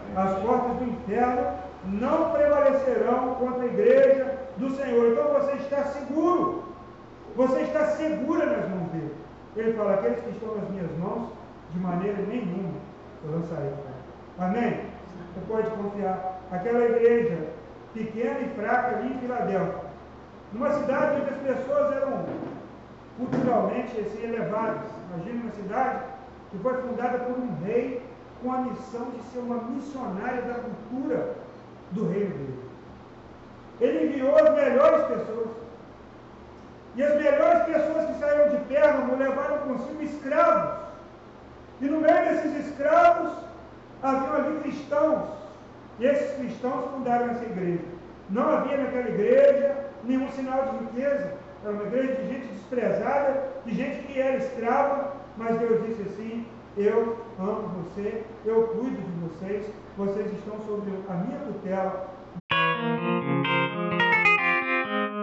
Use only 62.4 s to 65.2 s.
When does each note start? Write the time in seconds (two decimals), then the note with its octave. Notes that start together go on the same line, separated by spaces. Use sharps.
62.51 E3 B4 C#5
62.75 A#3
62.98 F3
63.21 C#3
63.44 F3 A#4 C5
63.69 G#3
63.91 F3
64.00 A#4
64.12 F3 A4
64.25 G#4
64.38 C4 F4 G4
64.62 C4
64.85 G#3